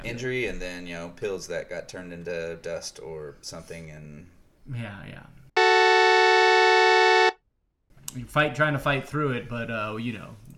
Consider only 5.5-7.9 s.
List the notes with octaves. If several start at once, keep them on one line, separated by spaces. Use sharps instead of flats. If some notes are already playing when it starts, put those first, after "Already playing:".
F#4 A4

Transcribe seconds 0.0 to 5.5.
Yeah. Injury, and then you know pills that got turned into dust or something, and Yeah, yeah.